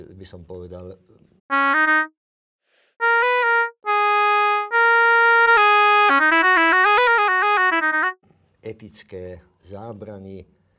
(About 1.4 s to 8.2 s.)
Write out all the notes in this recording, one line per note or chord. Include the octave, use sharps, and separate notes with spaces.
C#4
D#4
D#4
A#4
B4
A#4
G#4
A#4
A#4
G#4
C#4
D#4
E4
F#4
E4
F#4
G#4
B4
A#4
G#4
F#4
G#4
F#4
E4
D#4
D#4
F#4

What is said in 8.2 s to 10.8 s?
etické zábrany,